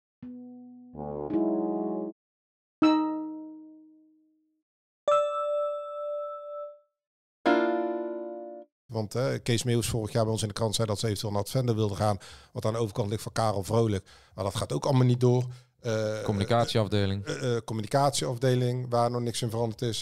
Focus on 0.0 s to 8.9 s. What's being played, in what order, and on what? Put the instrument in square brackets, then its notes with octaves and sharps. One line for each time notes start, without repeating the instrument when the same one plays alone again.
[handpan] B3
[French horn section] D2
[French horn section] F#3 G#3 [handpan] D#4 E4
[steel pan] D#4 E6
[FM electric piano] D5 E6
[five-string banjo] A#3 D4 E4 F4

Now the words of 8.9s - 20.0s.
Want eh, Kees Meeuws vorig jaar bij ons in de krant zei dat ze eventueel naar het Vende wilde gaan. Wat aan de overkant ligt van Karel Vrolijk. Maar dat gaat ook allemaal niet door. Eh, Communicatieafdeling. communicatieafdeling waar nog niks in veranderd is.